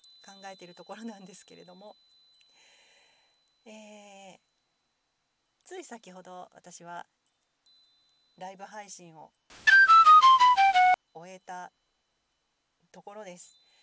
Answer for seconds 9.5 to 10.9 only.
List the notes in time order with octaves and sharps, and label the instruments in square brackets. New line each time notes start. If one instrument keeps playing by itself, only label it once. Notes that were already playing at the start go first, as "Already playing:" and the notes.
[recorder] A6
G6
E6
D#6
C6
B5
G5
F#5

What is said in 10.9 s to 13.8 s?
終えたところです、